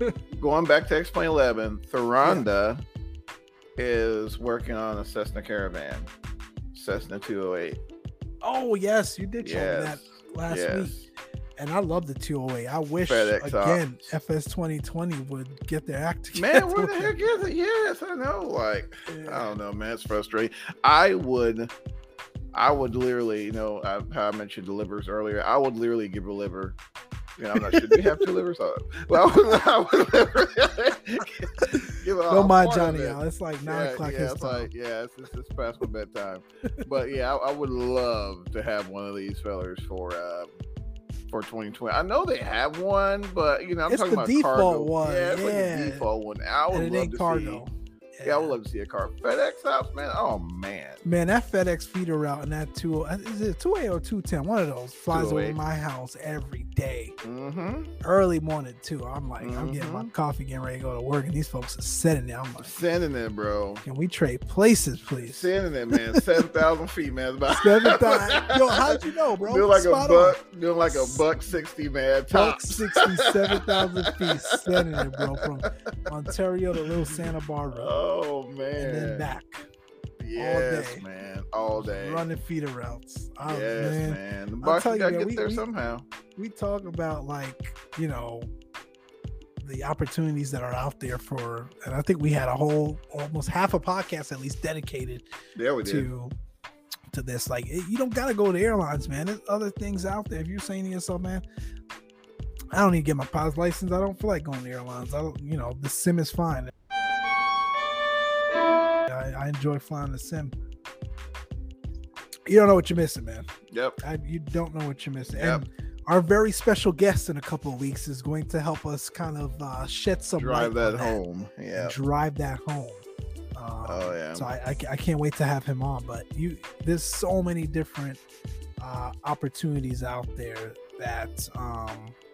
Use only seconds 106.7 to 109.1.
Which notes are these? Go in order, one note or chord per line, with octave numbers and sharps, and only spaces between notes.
G5
C#6
D5
E4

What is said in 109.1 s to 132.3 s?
I, I enjoy flying the sim. You don't know what you're missing, man. Yep. I, you don't know what you're missing. Yep. And our very special guest in a couple of weeks is going to help us kind of uh, shed some Drive light on that home. Yeah. drive that home. Um, Oh, yeah. So I, I, I can't wait to have him on. But you, there's so many different uh, opportunities out there that, um,